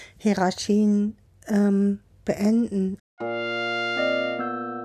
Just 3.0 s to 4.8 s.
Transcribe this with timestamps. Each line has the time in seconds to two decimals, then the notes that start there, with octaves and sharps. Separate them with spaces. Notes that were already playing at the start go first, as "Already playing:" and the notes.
3.20 A#2 F5
3.96 C4 D5 D#5
4.39 B3 E6 G6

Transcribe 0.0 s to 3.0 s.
Hierarchien ähm, beenden?